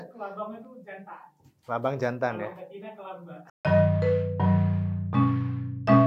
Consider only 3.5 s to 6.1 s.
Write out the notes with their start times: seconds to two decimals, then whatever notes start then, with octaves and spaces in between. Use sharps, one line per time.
3.65 G2 D#3 F#3 D#5
4.02 B4
4.39 G2 D#3 F#3
5.13 B2 G#3 C#4
5.87 B2 G#3 C#4 E5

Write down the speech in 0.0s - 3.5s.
Kelabang itu jantan. Kelabang jantan ya. Betina kelambang.